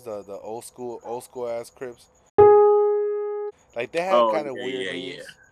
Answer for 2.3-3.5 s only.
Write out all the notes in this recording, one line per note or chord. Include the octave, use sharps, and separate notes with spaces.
G#4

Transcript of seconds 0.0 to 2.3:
The the old school old school ass Crips,